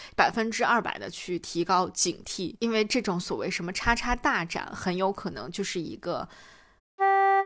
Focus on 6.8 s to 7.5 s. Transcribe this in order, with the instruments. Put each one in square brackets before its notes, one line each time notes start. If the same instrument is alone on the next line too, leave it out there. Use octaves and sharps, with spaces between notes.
[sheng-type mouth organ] G4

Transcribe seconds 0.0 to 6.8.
百分之二百的去提高警惕，因为这种所谓什么叉叉大展，很有可能就是一个